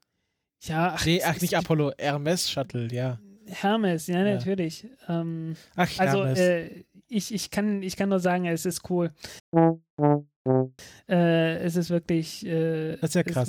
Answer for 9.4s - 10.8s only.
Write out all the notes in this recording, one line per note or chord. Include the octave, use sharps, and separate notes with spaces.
E3
D3
C3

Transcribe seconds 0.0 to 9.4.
Ja, ach, nee, ach nicht Apollo, Hermes-Shuttle, ja. Hermes, ja, ja. natürlich. Ähm, ach, also, Hermes. Äh, ich, ich, kann, ich kann nur sagen, es ist cool.